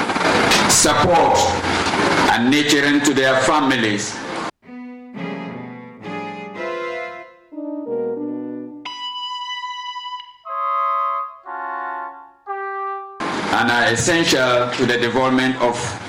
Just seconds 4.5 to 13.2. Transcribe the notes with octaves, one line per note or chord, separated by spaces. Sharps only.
B3
C#3 F3 G3 A3 A#3 G#4
B2
A2 F3 G3 D4 G#4
F4 B4 C5 E5 F5
D4 D#4
B2 G#3 A#3 A#4
B2 D4
B5
C#5 E5 C6 D#6
C#4 F4 F#4 A5
G4